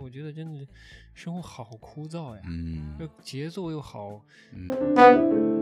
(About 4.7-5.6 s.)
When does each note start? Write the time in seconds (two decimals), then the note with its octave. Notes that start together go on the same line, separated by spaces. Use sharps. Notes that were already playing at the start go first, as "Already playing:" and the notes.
Already playing: C4
4.81 D4
4.97 B3 D4
5.14 E4
5.31 A3